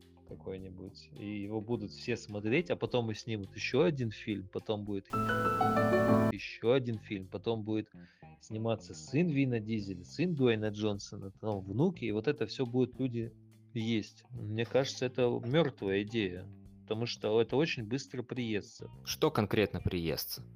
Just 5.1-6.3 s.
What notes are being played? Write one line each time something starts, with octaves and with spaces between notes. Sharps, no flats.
A2 E6
B4 F#6
A3 E6
A2 F#5
A2 D5
F#4 D5
A2 D5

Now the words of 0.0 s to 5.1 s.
какой-нибудь, и его будут все смотреть, а потом и снимут еще один фильм, потом будет